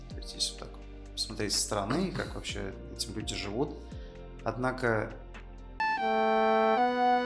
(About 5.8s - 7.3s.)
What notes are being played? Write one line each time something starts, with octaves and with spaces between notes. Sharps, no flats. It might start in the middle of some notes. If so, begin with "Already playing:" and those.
Already playing: A5
A3 G5
B3 F#5